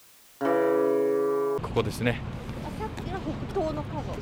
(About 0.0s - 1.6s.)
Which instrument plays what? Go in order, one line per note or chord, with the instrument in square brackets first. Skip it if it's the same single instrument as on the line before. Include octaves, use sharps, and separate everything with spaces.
[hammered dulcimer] C#3 E3